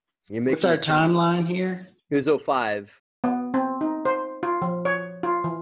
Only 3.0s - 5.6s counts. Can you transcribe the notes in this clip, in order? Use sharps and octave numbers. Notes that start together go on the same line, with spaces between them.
B3
C4
D#4
C5
F4
F3
C#5
F4
E3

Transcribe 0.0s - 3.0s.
What's our timeline here? It was 05.